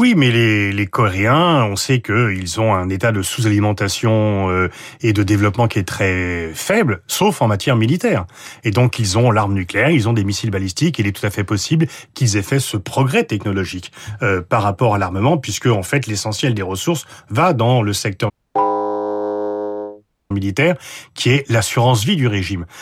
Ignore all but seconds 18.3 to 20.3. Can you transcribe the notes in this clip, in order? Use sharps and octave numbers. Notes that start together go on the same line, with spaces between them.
G#2 G5 B5